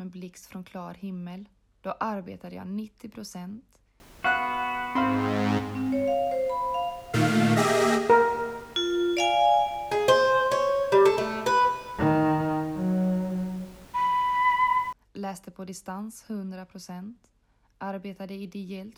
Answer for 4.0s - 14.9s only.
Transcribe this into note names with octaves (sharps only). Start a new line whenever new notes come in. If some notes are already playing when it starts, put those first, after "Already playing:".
B3 F#4 F5 F#5 F#6
G#2 C4 F5 B5 C6
C4
C#5
F5
C5
B5
F5
A#2 D#3 A3 F5
A#3 G4 G#4 D#5 E5 A#6
A#4
F4
D5 F5 G#5
G#4
C5
C#5
G3
A4
A3
B4
D#3
F#3
B5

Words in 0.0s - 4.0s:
en blixt från klar himmel, då arbetade jag 90 procent,